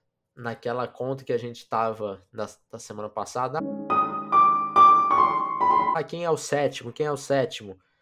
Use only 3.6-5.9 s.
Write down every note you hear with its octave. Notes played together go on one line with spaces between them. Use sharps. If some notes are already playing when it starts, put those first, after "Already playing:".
Already playing: D#3 G#3 C#4
D#6
D6
D6
C#6
C6
B5
C6
B5